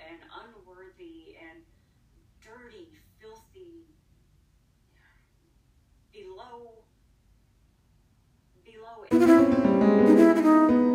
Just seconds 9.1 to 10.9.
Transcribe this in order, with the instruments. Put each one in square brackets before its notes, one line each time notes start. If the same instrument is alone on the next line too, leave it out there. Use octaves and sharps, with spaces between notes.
[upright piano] B3 [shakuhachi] E4
[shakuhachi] F4
[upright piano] C4 [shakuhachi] E4
[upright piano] C#4
C4
G3
G#3
B3
[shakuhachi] D#4
E4
E4
D#4
[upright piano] B3